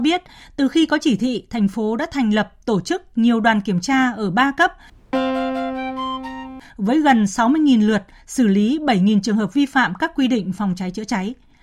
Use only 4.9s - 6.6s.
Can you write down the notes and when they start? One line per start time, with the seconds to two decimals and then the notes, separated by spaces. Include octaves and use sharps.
5.13 C4 F5
5.34 F5
5.54 F5
5.75 G5
5.96 C6
6.23 A#5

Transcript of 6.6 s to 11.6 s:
với gần 60.000 lượt, xử lý 7.000 trường hợp vi phạm các quy định phòng cháy chữa cháy.